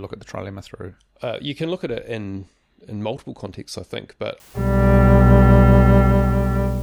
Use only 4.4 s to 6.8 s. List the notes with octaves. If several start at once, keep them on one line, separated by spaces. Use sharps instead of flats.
B1 G3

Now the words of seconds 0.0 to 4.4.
you look at the trilemma through? Uh, you can look at it in in multiple contexts, I think, but